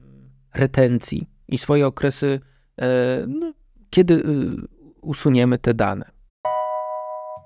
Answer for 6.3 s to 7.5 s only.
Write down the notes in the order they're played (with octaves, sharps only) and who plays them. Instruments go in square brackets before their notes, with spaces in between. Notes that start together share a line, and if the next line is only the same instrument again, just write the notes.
[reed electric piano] D#5 F#5 B5